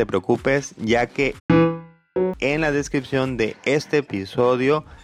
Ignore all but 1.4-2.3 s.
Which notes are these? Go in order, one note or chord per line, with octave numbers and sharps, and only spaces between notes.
E3
F#3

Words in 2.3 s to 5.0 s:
en la descripción de este episodio